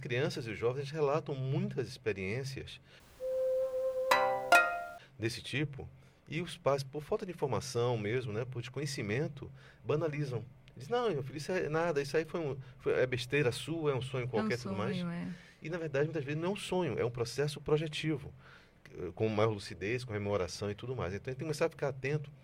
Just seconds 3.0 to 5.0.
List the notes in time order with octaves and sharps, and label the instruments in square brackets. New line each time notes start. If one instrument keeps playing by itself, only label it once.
[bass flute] C5
[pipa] C3 G3 B5
D#5 F5